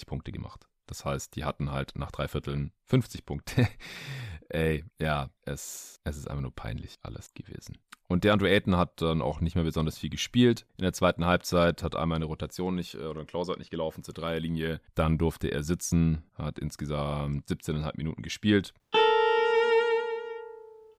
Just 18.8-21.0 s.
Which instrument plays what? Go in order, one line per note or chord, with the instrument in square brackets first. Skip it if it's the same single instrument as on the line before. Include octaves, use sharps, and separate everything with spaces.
[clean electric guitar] A4 [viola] A#4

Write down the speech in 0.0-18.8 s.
Punkte gemacht. Das heißt, die hatten halt nach drei Vierteln 50 Punkte. Ey, ja, es, es ist einfach nur peinlich alles gewesen. Und der Andrew Ayton hat dann auch nicht mehr besonders viel gespielt. In der zweiten Halbzeit hat einmal eine Rotation nicht äh, oder ein Closeout nicht gelaufen zur Dreierlinie. Dann durfte er sitzen, hat insgesamt 17,5 Minuten gespielt.